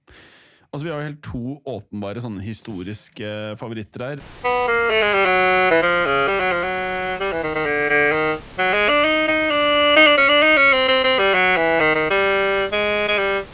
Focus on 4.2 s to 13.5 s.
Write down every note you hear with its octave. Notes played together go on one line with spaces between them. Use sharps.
B3
A#3
A3
G#3
G3
F#3
E3
F3
C#3
G3
F#3
F3
F#3
G3
E3
D#3
D#3
D3
D3
D#3
F#3
G#3
D4
D#4
D#4
D4
D#4
D4
C#4
D4
D#4
C#4
C4
C4
C4
G3
F#3
E3
D#3
D#3
G3
G#3
G#3
G3